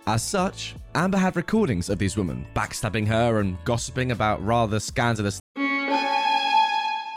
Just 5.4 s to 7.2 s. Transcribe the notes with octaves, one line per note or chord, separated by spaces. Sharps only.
C#4
G#5 A5